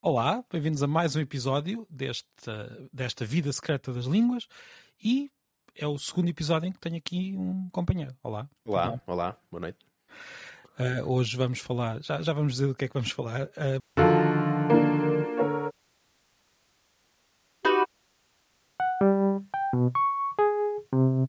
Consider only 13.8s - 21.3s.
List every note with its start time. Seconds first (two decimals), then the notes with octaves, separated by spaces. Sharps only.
13.97 D3 D#3 F3 F4 F#4 A4
14.70 A#3 D4
15.37 D3 A#4 C#5
17.65 D#4 F#4 G4 B4
18.80 F#5
19.01 G3
19.54 G5
19.73 B2
19.95 C#6
20.39 G#4
20.93 C3